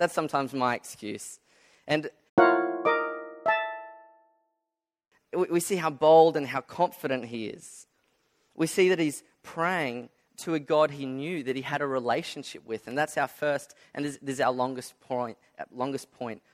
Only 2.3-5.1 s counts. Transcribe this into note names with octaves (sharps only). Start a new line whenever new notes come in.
E4 F4 A#4 C#5 F5 F#5
A#4 D#5 D6
E5 A5